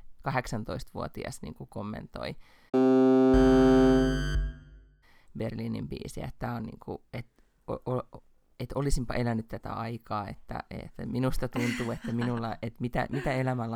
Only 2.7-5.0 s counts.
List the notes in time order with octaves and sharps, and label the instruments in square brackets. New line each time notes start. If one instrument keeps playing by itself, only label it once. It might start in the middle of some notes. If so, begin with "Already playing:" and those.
[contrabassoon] C3
[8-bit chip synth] G1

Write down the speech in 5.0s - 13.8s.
Berliinin biisiä, että tämä on niin kuin, että että olisinpa elänyt tätä aikaa, että, että minusta tuntuu, että, minulla, että mitä, mitä elämällä